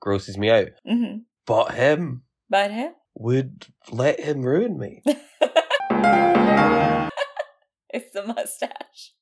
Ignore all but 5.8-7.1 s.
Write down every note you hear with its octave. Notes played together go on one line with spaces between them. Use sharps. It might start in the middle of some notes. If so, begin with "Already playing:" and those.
Already playing: G5
C#2
F5
F3 G5
C#2
D#5
D#2 F5
D#3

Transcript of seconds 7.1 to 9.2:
it's the mustache.